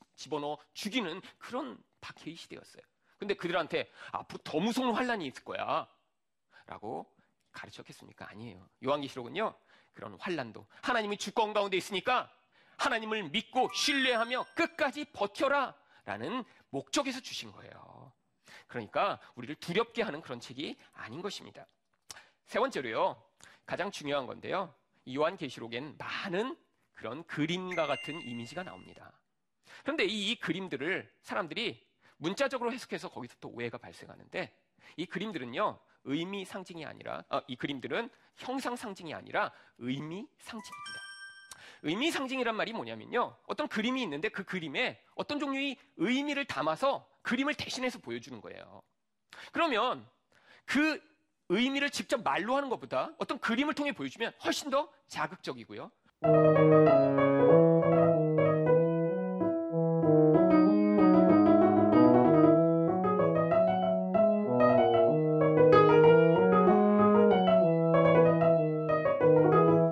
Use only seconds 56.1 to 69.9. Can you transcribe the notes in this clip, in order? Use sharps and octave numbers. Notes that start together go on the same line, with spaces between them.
D#3 E5
D#5
D#5
D#3 C#5
D#5
C#3 E5
D#5
C#5
B4
E3 C#5
E3 C#5
E5
D#5
E5
D#3
C#5
D#5
B4
E3
F#3
E4
E3
D#3 E4
F#3 E4
D#4
G#3
F#3 D#4
E4
G#2 D#4
E4
F#4
E4
B2 D#4
E4
F#4
D#3 E4
D#4
E4
E3
F#3 F#4
G#4
E3 C#5
D#5
F#3 E5
F#5
E5
G#3 E5
B2
D#5
E5
A#2 F#5
E5
D#3
C#5
B4
G#4
A#4
E3 A#4
F#3 A#4
G#4
G#3 F#4
G#4
A#4
F#3 F#5
E5
E3
C#5
C#5
B4
D#5
E5
D#3
D#5
C#5
D#3 B4
A#4
F#4
E3 G#4
E4